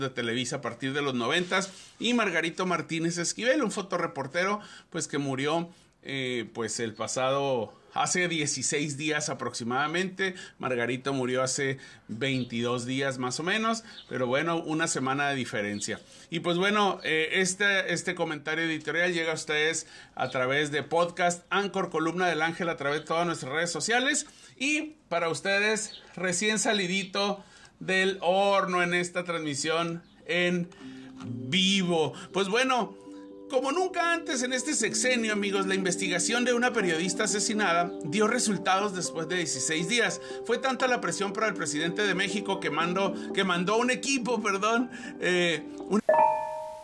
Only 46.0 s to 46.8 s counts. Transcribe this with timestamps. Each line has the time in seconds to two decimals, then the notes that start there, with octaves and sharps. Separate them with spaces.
46.09 D#5
46.14 A#5
46.18 A5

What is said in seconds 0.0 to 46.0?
de Televisa a partir de los noventas, y Margarito Martínez Esquivel, un fotoreportero pues que murió eh, pues el pasado hace 16 días aproximadamente. Margarito murió hace 22 días más o menos, pero bueno, una semana de diferencia. Y pues bueno, eh, este, este comentario editorial llega a ustedes a través de podcast Anchor Columna del Ángel a través de todas nuestras redes sociales y para ustedes recién salidito del horno en esta transmisión en vivo. Pues bueno, como nunca antes en este sexenio, amigos, la investigación de una periodista asesinada dio resultados después de 16 días. Fue tanta la presión para el presidente de México que mandó, que mandó un equipo, perdón, eh, un